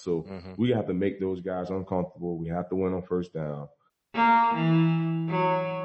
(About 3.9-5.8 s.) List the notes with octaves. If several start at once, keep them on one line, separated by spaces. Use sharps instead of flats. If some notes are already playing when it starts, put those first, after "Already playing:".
A#3
E3
F#3